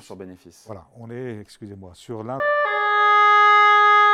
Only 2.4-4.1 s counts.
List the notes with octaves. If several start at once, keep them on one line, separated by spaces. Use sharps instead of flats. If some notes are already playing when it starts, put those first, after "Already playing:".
Already playing: D5
G#4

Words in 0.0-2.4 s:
sur bénéfice. Voilà, on est, excusez-moi, sur l'un